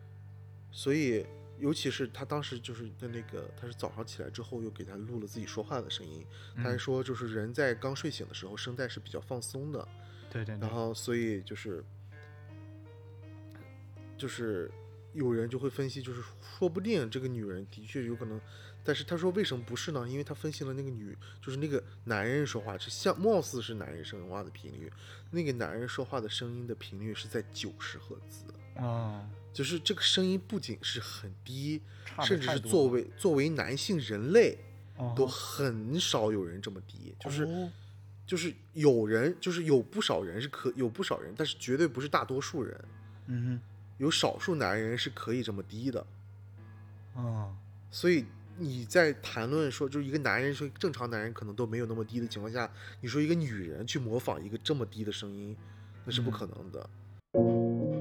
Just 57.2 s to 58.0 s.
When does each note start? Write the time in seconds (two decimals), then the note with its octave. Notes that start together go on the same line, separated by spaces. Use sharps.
57.34 A#2 F3 C#5
57.79 D#3 C5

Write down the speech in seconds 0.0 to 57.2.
所以尤其是他当时就是在那个，他是早上起来之后又给他录了自己说话的声音，他还说就是人在刚睡醒的时候声带是比较放松的，对对对。然，后所以就是就是有人就会分析，就是说不定这个女人的确有可能，但是他说为什么不是呢？因为他分析了那个女，就是那个男人说话是像貌似是男人说话的频率，那个男人说话的声音的频率是在九十赫兹，哦，就是这个声音不仅是很低，甚至是作为作为男性人类哦都很少有人这么低，就是。哦就是有人，就是有不少人是可有不少人，但是绝对不是大多数人。嗯有少数男人是可以这么低的，哼哦所以你在谈论说，就是一个男人说正常男人可能都没有那么低的情况下，你说一个女人去模仿一个这么低的声音，那是不可能的。